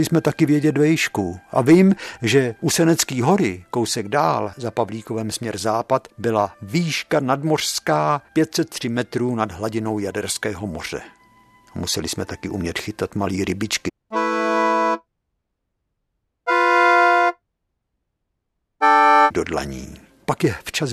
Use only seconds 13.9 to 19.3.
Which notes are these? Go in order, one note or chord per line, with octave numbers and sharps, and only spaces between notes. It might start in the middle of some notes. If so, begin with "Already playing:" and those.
A3 E4 B4
F4 B4 F5
D4 A4 D5 G5